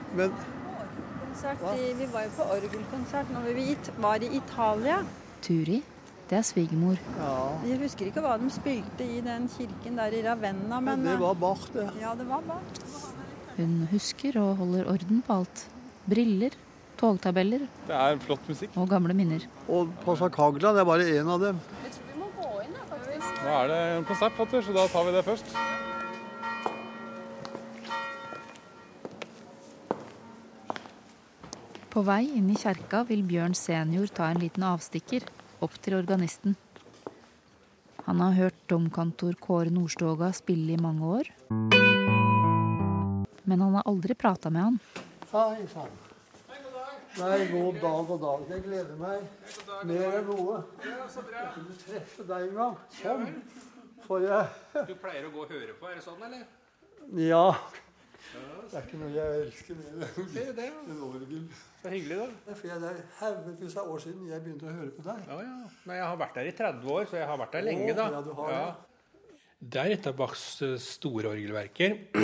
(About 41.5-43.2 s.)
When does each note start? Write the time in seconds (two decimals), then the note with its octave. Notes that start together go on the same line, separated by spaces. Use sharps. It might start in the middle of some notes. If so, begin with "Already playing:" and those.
Already playing: A2
41.72 G3 B4
42.07 A2
42.44 E3
42.79 G2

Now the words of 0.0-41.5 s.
Men i, vi var jo på orgelkonsert når vi var i Italia. Turi, det er svigermor. ja, Jeg husker ikke hva de spilte i den kirken der i Ravenna, men det var Bach, det. Ja, det var Bach. Hun husker og holder orden på alt. Briller, togtabeller Det er flott musikk. og gamle minner. Og Passacaglia, det er bare én av dem. Nå er det en konsert, Fatter, så da tar vi det først. På vei inn i kjerka vil Bjørn senior ta en liten avstikker opp til organisten. Han har hørt domkantor Kåre Nordstoga spille i mange år,